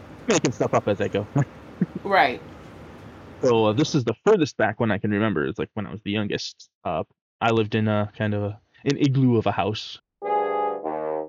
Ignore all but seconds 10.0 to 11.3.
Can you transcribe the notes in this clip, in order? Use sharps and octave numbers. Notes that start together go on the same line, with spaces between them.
D2 G2 G#4
D#2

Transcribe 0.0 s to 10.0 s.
making stuff up as I go. Right. So uh, this is the furthest back one I can remember. It's like when I was the youngest. Uh, I lived in a kind of a, an igloo of a house.